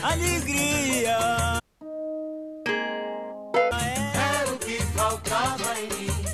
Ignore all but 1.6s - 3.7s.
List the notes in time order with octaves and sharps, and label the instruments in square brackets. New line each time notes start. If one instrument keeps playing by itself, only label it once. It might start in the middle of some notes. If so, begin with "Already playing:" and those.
[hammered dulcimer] D#4
[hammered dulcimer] G#3 C4 [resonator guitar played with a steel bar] A#3 G#4
[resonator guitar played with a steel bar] A4 F5 [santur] B4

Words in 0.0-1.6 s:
Alegria!